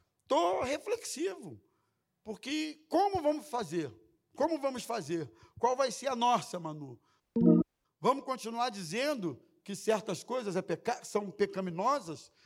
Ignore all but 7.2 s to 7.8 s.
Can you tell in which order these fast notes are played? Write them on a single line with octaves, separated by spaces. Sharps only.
A#3 F3 D#4